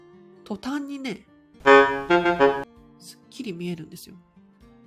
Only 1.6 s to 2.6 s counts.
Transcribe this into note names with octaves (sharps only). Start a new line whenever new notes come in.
C#3
F3
F3
C#3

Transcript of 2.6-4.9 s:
すっきり見えるんですよ。